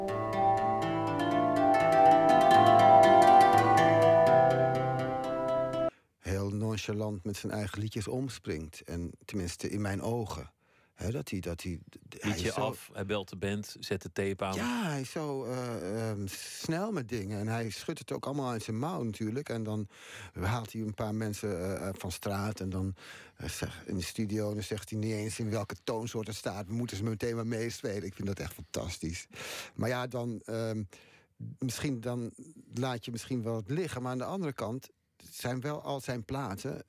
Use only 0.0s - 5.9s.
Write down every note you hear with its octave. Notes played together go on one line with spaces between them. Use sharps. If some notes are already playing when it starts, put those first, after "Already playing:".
Already playing: G3 E4
A2
G3
A2
E3 E4
D4
F4
A3
D4 G4
A4
E3
G4
E3
E4
B3 F4
G4
A2 F4
E4
G3
G3 F4
G4
B3
G4
A2 B4
E3 D5
B3
C3
C3
C3
C3
E4
E4
E4